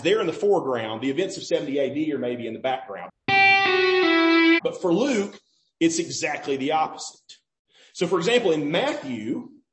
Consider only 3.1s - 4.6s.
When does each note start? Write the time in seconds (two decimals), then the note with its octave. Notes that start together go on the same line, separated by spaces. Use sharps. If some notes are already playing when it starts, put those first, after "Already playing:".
3.29 G4
3.66 F#4
4.03 E4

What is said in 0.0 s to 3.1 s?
They're in the foreground. The events of 70 AD are maybe in the background.